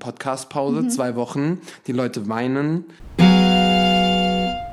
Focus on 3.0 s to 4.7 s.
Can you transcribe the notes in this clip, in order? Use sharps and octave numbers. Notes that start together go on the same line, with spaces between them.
F#3 B3 G#4 F5